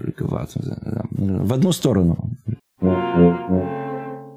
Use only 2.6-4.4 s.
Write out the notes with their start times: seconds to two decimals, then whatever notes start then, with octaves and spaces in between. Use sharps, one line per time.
2.81 F#2 C3 F#3 A#3 F4
3.14 F2
3.48 F#2 C#3 A3 C4